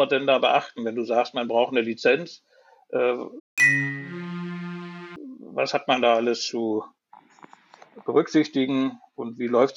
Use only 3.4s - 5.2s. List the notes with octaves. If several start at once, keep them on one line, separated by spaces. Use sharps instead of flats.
C#3 A#6 B6 D#7
F3